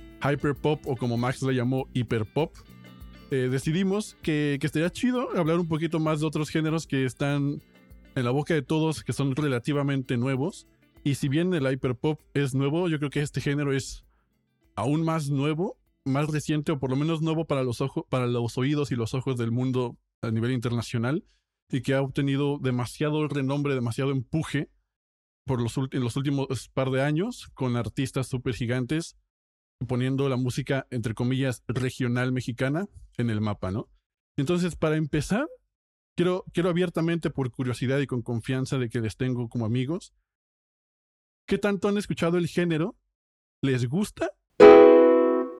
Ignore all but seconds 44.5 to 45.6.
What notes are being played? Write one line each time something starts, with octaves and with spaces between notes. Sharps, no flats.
C4 E4 F#4 G#4 B4